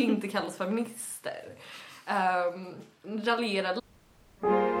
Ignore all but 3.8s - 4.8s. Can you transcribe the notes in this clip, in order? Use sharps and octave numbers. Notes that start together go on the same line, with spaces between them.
G3 A#3 F4 G#4 C5